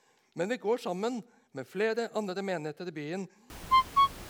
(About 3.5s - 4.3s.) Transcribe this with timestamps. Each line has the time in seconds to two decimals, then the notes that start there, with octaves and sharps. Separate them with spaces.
3.71 C6
3.96 C#6